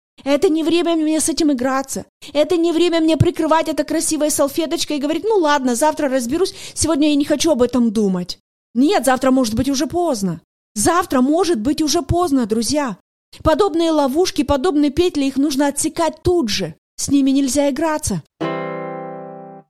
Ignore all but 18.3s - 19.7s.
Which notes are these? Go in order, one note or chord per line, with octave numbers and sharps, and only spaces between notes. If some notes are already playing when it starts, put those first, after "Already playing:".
E3 G3 B3 C4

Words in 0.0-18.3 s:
Это не время мне с этим играться. Это не время мне прикрывать это красивой салфеточкой и говорить, ну ладно, завтра разберусь, сегодня я не хочу об этом думать. Нет, завтра может быть уже поздно. Завтра может быть уже поздно, друзья. Подобные ловушки, подобные петли, их нужно отсекать тут же. С ними нельзя играться.